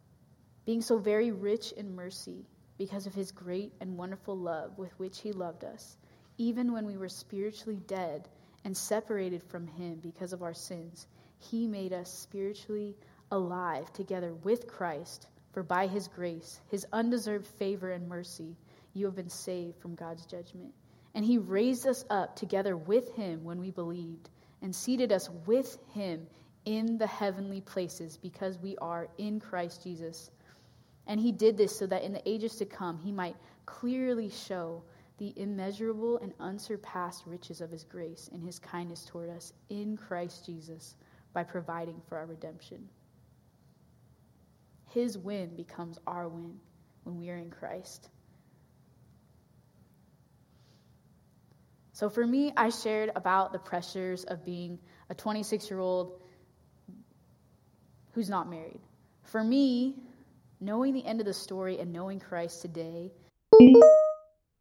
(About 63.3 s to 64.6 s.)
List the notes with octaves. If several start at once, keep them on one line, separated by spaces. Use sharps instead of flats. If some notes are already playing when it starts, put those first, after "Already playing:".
A4
B3
C4
A#4
D#5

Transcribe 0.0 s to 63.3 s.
being so very rich in mercy, because of his great and wonderful love with which he loved us, even when we were spiritually dead and separated from him because of our sins, he made us spiritually alive together with Christ. For by his grace, his undeserved favor and mercy, you have been saved from God's judgment. And he raised us up together with him when we believed, and seated us with him in the heavenly places because we are in Christ Jesus. And he did this so that in the ages to come he might clearly show the immeasurable and unsurpassed riches of his grace and his kindness toward us in Christ Jesus by providing for our redemption. His win becomes our win when we are in Christ. So for me, I shared about the pressures of being a 26 year old who's not married. For me, knowing the end of the story and knowing Christ today